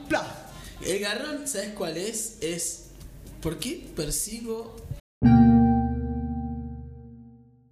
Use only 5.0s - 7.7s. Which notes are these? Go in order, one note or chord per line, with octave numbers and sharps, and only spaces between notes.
D2 B2 A#3 G5